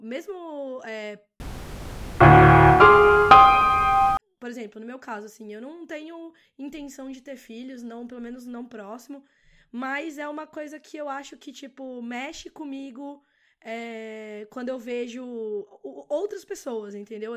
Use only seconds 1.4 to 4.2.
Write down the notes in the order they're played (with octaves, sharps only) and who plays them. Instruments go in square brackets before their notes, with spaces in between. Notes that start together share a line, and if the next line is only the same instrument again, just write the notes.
[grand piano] D1 D2
G#4 C6 D6 F6
G5 C6 D#6